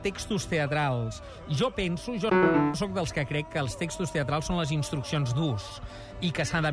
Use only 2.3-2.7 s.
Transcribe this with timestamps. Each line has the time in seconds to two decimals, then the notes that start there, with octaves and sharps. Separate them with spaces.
2.31 F#3
2.42 E3
2.54 D3